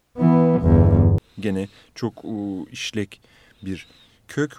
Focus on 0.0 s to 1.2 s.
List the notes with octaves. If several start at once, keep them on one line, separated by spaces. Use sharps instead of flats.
E3 B3
G1 E2